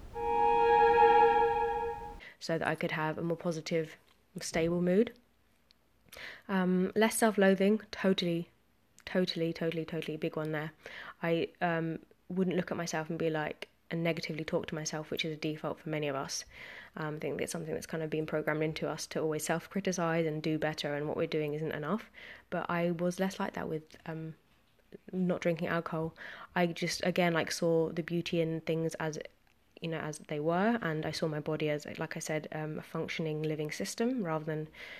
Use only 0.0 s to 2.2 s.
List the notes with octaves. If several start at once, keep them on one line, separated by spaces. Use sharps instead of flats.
A#4 G#5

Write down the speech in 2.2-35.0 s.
so that I could have a more positive, stable mood. Um, less self loathing, totally, totally, totally, totally big one there. I um, wouldn't look at myself and be like, and negatively talk to myself, which is a default for many of us. Um, I think it's something that's kind of been programmed into us to always self criticize and do better, and what we're doing isn't enough. But I was less like that with um, not drinking alcohol, I just again like saw the beauty in things as you know as they were, and I saw my body as like I said um, a functioning living system rather than